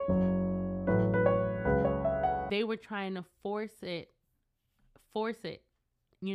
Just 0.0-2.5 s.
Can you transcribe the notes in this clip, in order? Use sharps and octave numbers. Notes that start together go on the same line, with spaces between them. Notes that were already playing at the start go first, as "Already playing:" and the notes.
Already playing: C#5
F#1 F#2 F#3
A1 A2 F#3 B4
B4
C#5
C#2 C#3 F#3 B4
C#5
E5
F#5